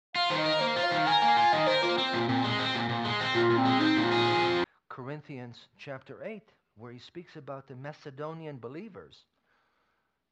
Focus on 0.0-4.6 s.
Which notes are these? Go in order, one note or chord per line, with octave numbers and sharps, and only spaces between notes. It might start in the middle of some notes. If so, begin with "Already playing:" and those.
F4 F5
D#3 C5
D#5
A#4
A#3 C5
F4
F5
D#3
A#4 G#5
A#3 G#5
F4 G#5
D#3 D#5
A#4 C5
A#3 F4
C4
A#2 F4
A#2 C4
G#3
C4
A#2
A#2
G#3
C4
A#2 F4
A#2
C4
G#3
C4 D#4
A#2
F4
G#4
F3
C4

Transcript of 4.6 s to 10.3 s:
Corinthians chapter 8, where he speaks about the Macedonian believers.